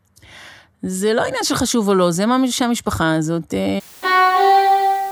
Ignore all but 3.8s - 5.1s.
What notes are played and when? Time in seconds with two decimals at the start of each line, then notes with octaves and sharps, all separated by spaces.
4.04 F#4
4.37 G4